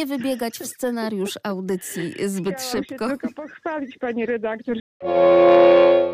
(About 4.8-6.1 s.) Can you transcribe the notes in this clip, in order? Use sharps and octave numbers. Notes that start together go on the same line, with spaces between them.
F2 F3 F4 C#5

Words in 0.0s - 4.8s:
wybiegać w scenariusz audycji zbyt Chciałam szybko. Się tylko pochwalić pani redaktor,